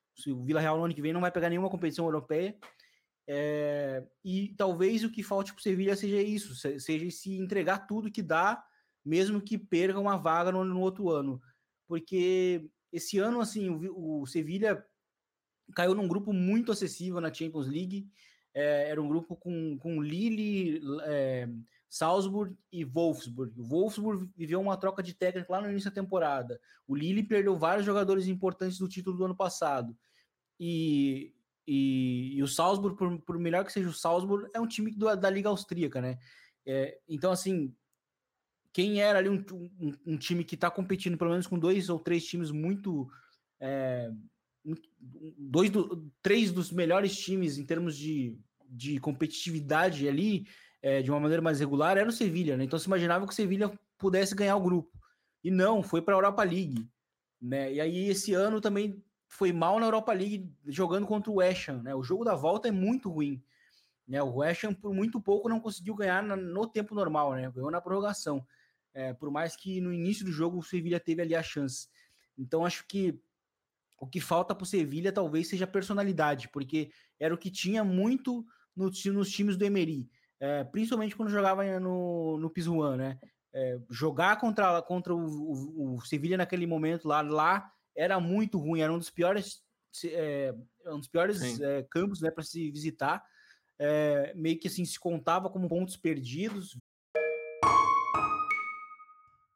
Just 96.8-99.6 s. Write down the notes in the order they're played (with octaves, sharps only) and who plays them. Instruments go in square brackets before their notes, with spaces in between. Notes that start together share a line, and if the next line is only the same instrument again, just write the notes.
[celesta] A#4 D#5 D7
[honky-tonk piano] C6 C#6
D#6
[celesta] C#7